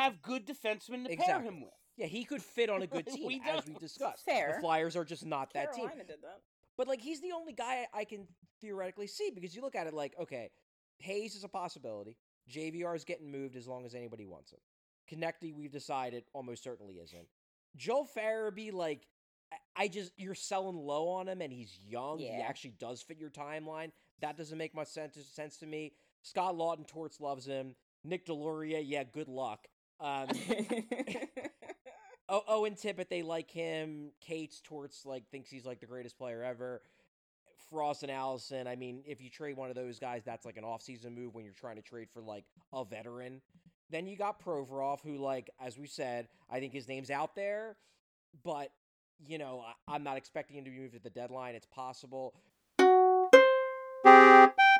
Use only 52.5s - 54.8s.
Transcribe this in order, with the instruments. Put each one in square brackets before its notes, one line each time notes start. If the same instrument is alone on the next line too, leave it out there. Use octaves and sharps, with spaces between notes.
[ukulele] F#4
C5
[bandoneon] C4 G4 G#4
G5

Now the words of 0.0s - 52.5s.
have good defensemen to pair him with. yeah he could fit on a good team We as we discussed Fair. the flyers are just not that team did that. But like he's the only guy I can theoretically see because you look at it like, okay, Hayes is a possibility. JVR is getting moved as long as anybody wants him. Konecny, we've decided, almost certainly isn't. Joe Farabee, like, I- I just you're selling low on him, and he's young. He actually does fit your timeline. That doesn't make much sense sense to me. Scott Laughton Torts loves him. Nic Deslauriers, yeah, good luck. Um, Oh, Owen Tippett, they like him. Cates Torts like thinks he's like the greatest player ever. Frost and Allison. I mean, if you trade one of those guys, that's like an offseason move when you're trying to trade for like a veteran. Then you got Provorov, who, like, as we said, I think his name's out there, but you know, I, I'm not expecting him to be moved at the deadline. It's possible.